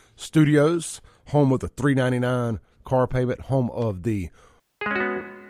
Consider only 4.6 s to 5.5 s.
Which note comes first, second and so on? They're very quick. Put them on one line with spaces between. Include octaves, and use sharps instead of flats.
G#4 G#3 C#4 F#4 B3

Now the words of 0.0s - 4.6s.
Studios, home of the three ninety nine car payment, home of the